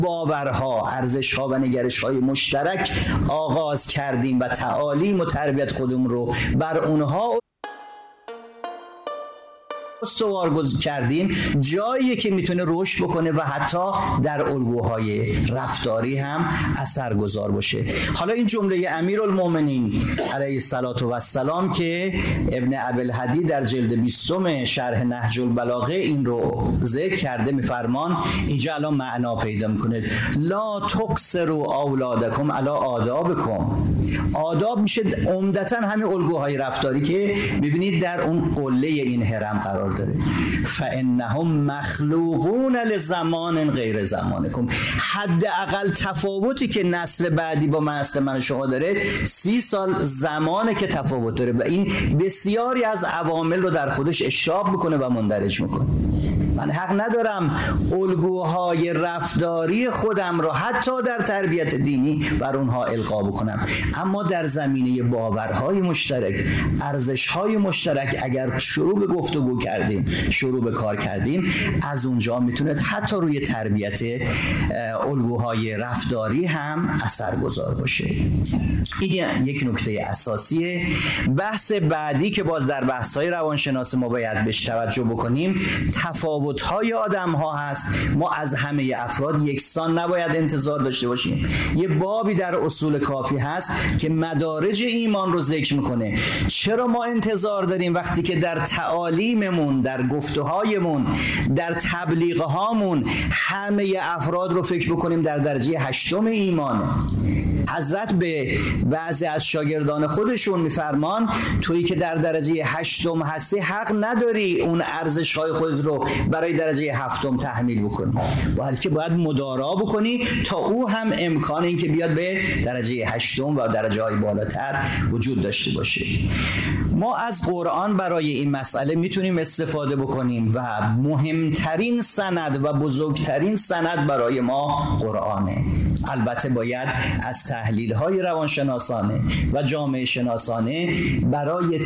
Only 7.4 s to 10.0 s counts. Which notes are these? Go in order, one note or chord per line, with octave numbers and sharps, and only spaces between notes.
G#4
A#3
F4
D5
D5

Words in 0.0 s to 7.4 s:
باورها ارزشها و نگرشهای مشترک آغاز کردیم و تعالیم و تربیت خودمون رو بر اونها